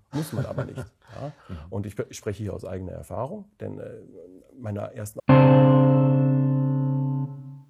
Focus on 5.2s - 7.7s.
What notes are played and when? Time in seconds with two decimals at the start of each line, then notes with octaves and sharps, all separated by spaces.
5.29 C#3 C4 D4 C5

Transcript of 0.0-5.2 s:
Muss man aber nicht. ja. Mhm. Und ich, ich, spreche hier aus eigener Erfahrung, denn äh, meiner ersten